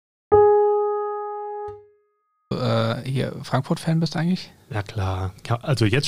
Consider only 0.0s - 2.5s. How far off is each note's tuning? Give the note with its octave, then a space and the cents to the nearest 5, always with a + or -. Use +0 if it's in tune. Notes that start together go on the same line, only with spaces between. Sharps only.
G#4 +0